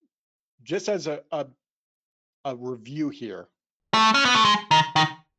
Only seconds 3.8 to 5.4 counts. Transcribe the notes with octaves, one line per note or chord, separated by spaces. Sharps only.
A3
C#4
B3
A3
G#3
D#3
D#3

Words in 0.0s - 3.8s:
just as a, a, a review here,